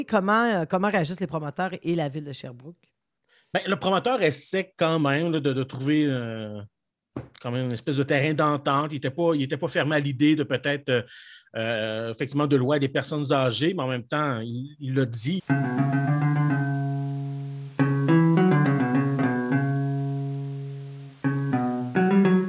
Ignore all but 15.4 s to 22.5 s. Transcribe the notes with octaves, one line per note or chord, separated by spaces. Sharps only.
C#3
B2
C#3
C#3
D3
D3
D3
C#3
C#3
E3
F#3
D3
C#3
B2
C#3
C#3
B2
C#3
C#3
B2
F#3
G3
F#3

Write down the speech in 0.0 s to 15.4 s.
Comment, euh, comment réagissent les promoteurs et la ville de Sherbrooke? Ben, le promoteur essaie quand même de, trouver euh, quand même une espèce de terrain d'entente. Il n'était pas, pas fermé à l'idée de peut-être effectivement de louer à des personnes âgées, mais en même temps, il l'a dit, il